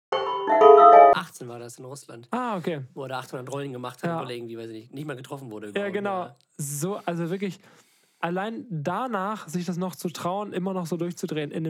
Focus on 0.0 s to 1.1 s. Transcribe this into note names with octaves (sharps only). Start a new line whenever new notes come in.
G4 C5 G5 C#6
B5
D#4 E5 F#5
G#4 A4 F5 B5 C#6
E4 F5 D#6 E6
C#5 D#5 F5 G#5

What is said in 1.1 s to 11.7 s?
2018 war das in Russland. Ah, okay. Wo er da 800 Rollen gemacht hat, Ja. weil irgendwie, weiß ich nicht, nicht mal getroffen wurde. Ja, genau. So, also wirklich, allein danach sich das noch zu trauen, immer noch so durchzudrehen in Mhm.